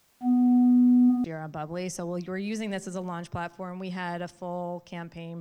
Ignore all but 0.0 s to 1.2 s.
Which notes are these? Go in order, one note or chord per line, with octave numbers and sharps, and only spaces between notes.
B3